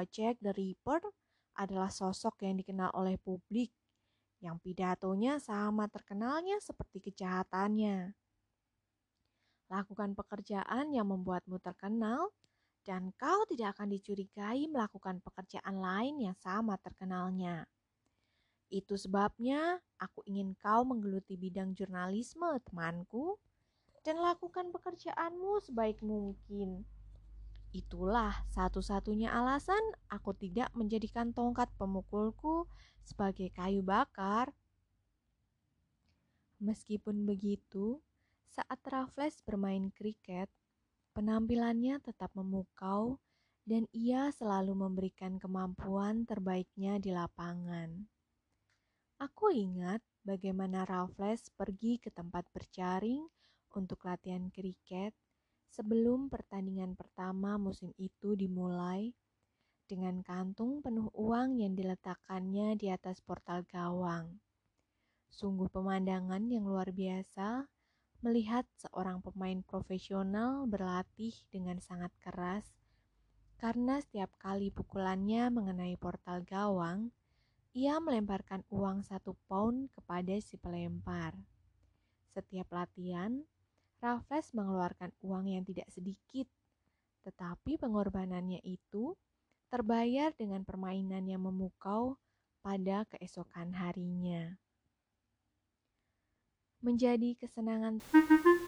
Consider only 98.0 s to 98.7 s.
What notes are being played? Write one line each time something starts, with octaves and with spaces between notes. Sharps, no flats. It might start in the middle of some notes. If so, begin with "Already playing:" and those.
D#4
D#4
F4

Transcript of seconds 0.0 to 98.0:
Jack the Ripper adalah sosok yang dikenal oleh publik, yang pidatonya sama terkenalnya seperti kejahatannya. Lakukan pekerjaan yang membuatmu terkenal, dan kau tidak akan dicurigai melakukan pekerjaan lain yang sama terkenalnya. Itu sebabnya aku ingin kau menggeluti bidang jurnalisme, temanku, dan lakukan pekerjaanmu sebaik mungkin. Itulah satu-satunya alasan aku tidak menjadikan tongkat pemukulku sebagai kayu bakar. Meskipun begitu, saat Raffles bermain kriket, penampilannya tetap memukau dan ia selalu memberikan kemampuan terbaiknya di lapangan. Aku ingat bagaimana Raffles pergi ke tempat berjaring untuk latihan kriket sebelum pertandingan pertama musim itu dimulai dengan kantung penuh uang yang diletakkannya di atas portal gawang. Sungguh pemandangan yang luar biasa melihat seorang pemain profesional berlatih dengan sangat keras karena setiap kali pukulannya mengenai portal gawang, ia melemparkan uang satu pound kepada si pelempar. Setiap latihan, Raffles mengeluarkan uang yang tidak sedikit, tetapi pengorbanannya itu terbayar dengan permainan yang memukau pada keesokan harinya. Menjadi kesenangan